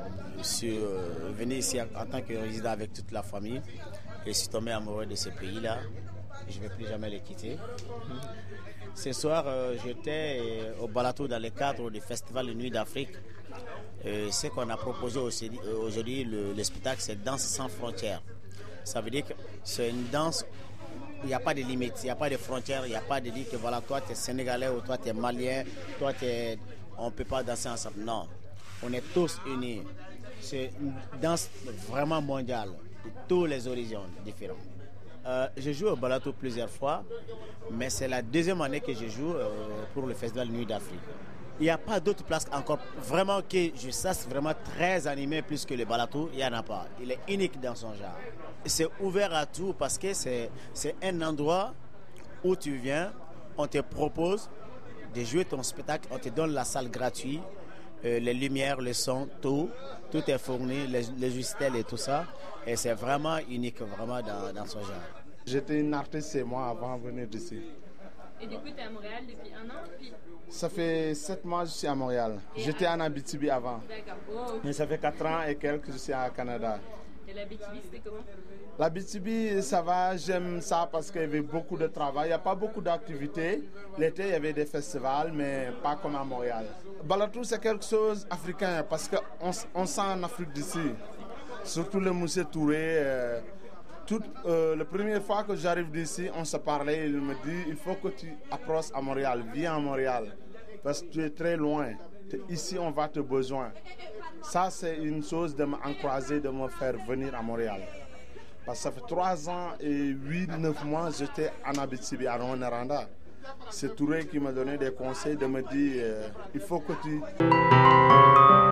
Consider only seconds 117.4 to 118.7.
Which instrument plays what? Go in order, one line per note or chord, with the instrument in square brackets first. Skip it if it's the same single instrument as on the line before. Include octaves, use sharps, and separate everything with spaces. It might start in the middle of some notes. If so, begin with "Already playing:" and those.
Already playing: [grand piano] C3 E3
[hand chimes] B5
[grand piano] C3 [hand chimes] B5
[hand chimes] C6
B5
[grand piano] C#3 [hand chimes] C#6
[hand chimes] D#6
[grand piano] G3